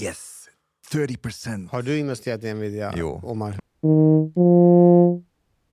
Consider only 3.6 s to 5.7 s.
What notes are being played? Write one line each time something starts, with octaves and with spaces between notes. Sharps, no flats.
D#3
F3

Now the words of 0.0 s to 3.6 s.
Yes. 30 percent. Har du investerat i Nvidia, Jo. Omar?